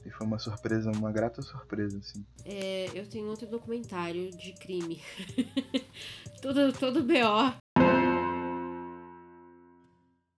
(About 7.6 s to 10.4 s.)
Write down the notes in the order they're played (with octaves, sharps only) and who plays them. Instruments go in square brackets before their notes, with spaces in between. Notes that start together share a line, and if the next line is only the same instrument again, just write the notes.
[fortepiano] F2 C5